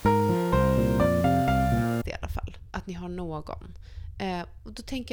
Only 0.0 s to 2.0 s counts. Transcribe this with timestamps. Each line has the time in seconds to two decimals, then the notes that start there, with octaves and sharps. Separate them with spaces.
0.05 G#2 A#4
0.29 F3
0.52 C2 C5
0.77 A#2
1.00 F2 D5
1.24 C3 F5
1.48 C2 F5
1.72 A#2